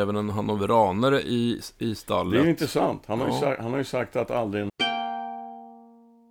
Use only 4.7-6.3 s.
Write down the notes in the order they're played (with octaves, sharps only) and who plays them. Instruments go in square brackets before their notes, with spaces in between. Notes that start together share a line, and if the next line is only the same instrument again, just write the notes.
[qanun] A#3 G5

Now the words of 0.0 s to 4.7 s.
även en hannoveranare i, i stallet. Det är ju intressant. Han har, ja. ju sagt, han har ju sagt att aldrig en